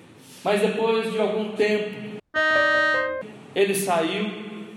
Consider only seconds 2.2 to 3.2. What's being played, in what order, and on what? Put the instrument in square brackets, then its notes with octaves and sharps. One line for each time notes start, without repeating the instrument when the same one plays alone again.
[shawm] D#4 [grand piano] D#5
[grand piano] D#5
D5
D5
C5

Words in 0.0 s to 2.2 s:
Mas depois de algum tempo,